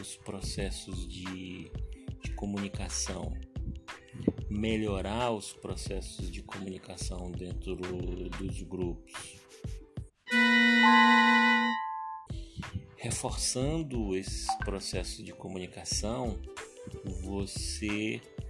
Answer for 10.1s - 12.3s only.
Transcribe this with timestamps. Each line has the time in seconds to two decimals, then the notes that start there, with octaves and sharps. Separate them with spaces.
10.32 A#3 B4 B5 A#6
10.83 A5 C6 G#6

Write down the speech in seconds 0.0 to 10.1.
os processos de, de comunicação, melhorar os processos de comunicação dentro dos grupos.